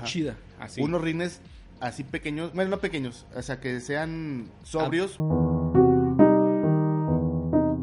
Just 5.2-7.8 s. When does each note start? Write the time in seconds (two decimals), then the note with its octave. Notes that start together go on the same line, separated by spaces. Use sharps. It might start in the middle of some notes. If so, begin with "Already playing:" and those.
Already playing: D#3
5.30 E2
5.74 C3 F#4
6.19 G3 D#4
6.63 D#3
7.07 E2
7.52 C3 D#4